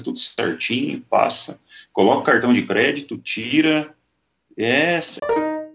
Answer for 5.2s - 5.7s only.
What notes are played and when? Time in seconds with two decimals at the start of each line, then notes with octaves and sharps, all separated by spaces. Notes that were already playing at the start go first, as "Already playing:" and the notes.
5.22 D5
5.29 A#4
5.36 D#4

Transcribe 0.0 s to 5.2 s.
tudo certinho, passa, coloca o cartão de crédito, tira, é, é